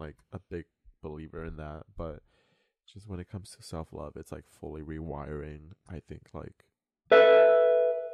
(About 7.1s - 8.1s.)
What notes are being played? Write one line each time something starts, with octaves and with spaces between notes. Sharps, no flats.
A4 B4 E5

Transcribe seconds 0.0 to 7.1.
like a big believer in that, but just when it comes to self love, it's like fully rewiring. I think like